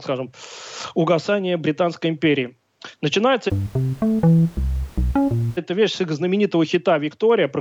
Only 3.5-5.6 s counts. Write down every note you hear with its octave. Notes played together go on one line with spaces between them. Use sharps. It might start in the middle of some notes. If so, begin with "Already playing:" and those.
G2
C3
A3
E3
C2
B1
C#4
A#2